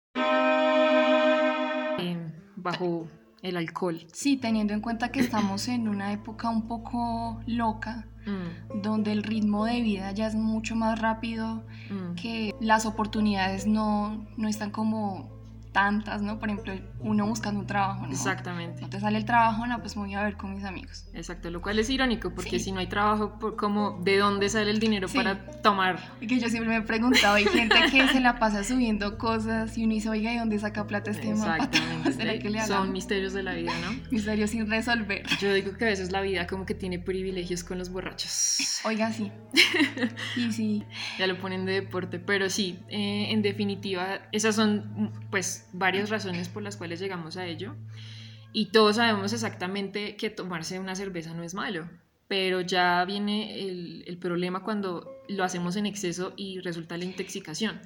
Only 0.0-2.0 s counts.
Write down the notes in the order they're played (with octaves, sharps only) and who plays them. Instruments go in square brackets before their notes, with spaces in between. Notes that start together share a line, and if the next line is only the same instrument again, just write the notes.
[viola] C4 D#4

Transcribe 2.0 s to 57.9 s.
eh, bajo el alcohol. Sí, teniendo en cuenta que estamos en una época un poco loca, Mm, donde el ritmo de vida ya es mucho más rápido, mm. que las oportunidades no, no están como tantas, ¿no? Por ejemplo, uno buscando un trabajo, ¿no? Exactamente. No te sale el trabajo, no, pues me voy a ver con mis amigos. Exacto, lo cual es irónico porque Sí. si no hay trabajo, por- como ¿de dónde sale el dinero Sí. para tomar? Y que yo siempre me he preguntado, hay gente que se la pasa subiendo cosas y uno dice, oiga, ¿y dónde saca plata este? Exactamente. ¿Será que le Son misterios de la vida, ¿no? misterio sin resolver? Yo digo que a veces la vida como que tiene privilegios con los borrachos. Oiga, sí. Y sí, Ya lo ponen de deporte, pero sí, eh, en definitiva, esas son mm, pues varias razones por las cuales llegamos a ello. Y todos sabemos exactamente que tomarse una cerveza no es malo, pero ya viene el, el problema cuando lo hacemos en exceso y resulta la intoxicación.